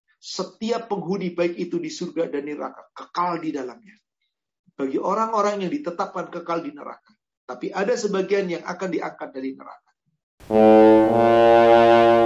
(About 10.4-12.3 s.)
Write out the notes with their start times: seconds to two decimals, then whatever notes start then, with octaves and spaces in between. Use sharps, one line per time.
10.51 A2
11.05 A#2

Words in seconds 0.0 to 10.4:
Setiap penghuni baik itu di surga dan neraka. Kekal di dalamnya. Bagi orang-orang yang ditetapkan kekal di neraka. Tapi ada sebagian yang akan diangkat dari neraka.